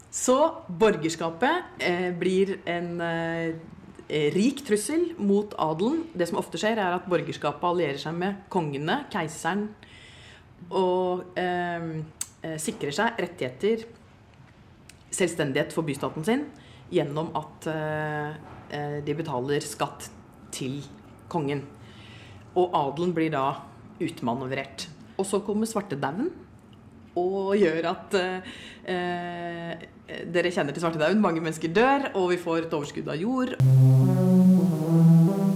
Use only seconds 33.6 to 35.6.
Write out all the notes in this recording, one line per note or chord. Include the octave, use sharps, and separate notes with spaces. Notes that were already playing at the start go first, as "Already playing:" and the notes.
Already playing: C3
F#3
F#3
E3
D#3
E3
G3